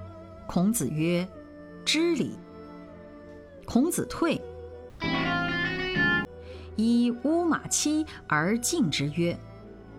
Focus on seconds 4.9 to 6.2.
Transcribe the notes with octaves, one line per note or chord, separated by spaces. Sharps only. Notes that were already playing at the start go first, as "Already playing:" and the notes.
A1 G2 E3 G3 C4 E4
F#4
F4
F4
F#4
F#4
D#2 D3 F3 G#3 C#4 F4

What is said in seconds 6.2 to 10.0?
以乌马期而进之曰